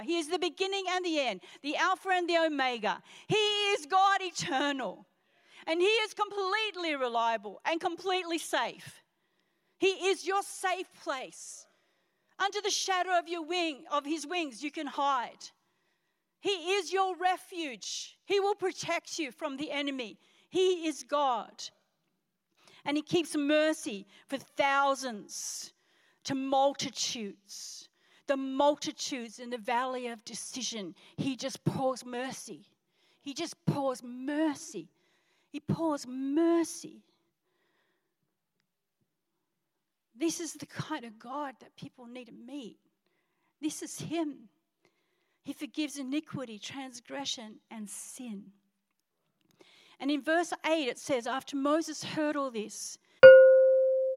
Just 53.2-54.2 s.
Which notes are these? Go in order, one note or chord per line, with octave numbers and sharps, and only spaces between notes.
C5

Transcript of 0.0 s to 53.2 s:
He is the beginning and the end, the Alpha and the Omega. He is God eternal. And He is completely reliable and completely safe. He is your safe place. Under the shadow of your wing, of His wings, you can hide. He is your refuge. He will protect you from the enemy. He is God. And He keeps mercy for thousands to multitudes. The multitudes in the valley of decision, he just pours mercy. He just pours mercy. He pours mercy. This is the kind of God that people need to meet. This is Him. He forgives iniquity, transgression, and sin. And in verse 8, it says, after Moses heard all this,